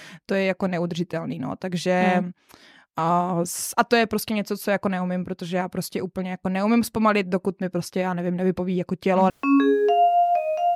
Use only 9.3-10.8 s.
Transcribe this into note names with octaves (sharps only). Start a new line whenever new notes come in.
C#4
G#4
F5
D#5
F5